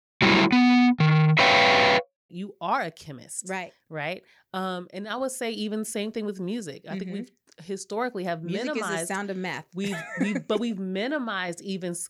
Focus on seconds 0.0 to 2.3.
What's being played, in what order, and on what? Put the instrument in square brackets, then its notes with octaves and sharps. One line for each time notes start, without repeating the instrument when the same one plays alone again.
[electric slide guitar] F#3 G3 A3 E4
B3
D#3
B4 C#5 E5 F5 G5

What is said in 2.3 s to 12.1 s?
You are a chemist, right? Right. Um, and I would say even same thing with music. I think mm-hmm. we've historically have music minimized sound of math. We've, we but we've minimized even